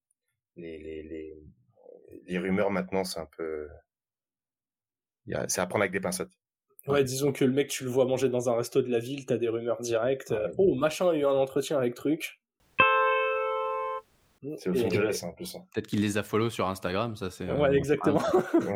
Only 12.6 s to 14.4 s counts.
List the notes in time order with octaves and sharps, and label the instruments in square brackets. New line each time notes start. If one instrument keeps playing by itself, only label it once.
[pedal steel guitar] A4 C5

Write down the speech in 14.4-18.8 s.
C'est Los Angeles, hein, en plus. Hein. Peut-être qu'il les a follow sur Instagram, ça c'est. Ouais, exactement.